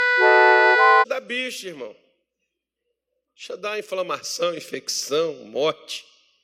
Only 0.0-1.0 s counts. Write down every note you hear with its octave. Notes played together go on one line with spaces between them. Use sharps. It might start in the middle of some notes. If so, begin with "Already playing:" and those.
Already playing: B4
F#4 A4 D#5 A5
A4 E5 G5 C6